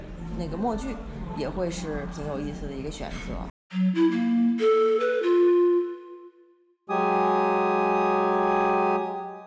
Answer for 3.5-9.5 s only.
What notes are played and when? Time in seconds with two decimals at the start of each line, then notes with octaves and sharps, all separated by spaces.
3.72 F#3
3.95 E4
4.12 A#3
4.60 A4
5.00 B4
5.23 F4
6.90 F#3 G#3 G4 G#5 D#6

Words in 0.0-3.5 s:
那个默剧，也会是挺有意思的一个选择。